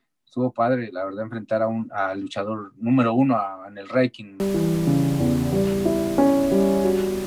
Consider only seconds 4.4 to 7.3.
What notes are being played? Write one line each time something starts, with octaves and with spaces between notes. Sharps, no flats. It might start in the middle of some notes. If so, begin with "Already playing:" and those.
Already playing: G3
E3
C#3
E2
G3
E4
C#4
G3
F#4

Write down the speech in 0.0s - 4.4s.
estuvo padre, la verdad, enfrentar a un al luchador número uno a- en el ranking